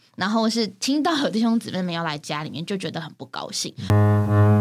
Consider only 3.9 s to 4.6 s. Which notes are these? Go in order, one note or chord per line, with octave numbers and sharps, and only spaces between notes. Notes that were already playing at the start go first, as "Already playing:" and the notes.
Already playing: G#2
G#2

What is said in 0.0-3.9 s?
然后是听到有弟兄姊妹们要来家里面，就觉得很不高兴。